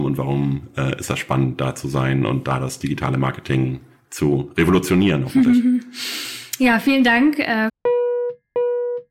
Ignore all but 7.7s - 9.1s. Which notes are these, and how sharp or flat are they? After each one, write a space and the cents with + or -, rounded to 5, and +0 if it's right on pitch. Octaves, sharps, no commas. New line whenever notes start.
B4 -30
B4 -30